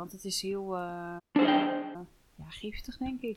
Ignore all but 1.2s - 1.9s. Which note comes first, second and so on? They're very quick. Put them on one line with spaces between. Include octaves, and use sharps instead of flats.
D4 C5 G#4 D#5 G5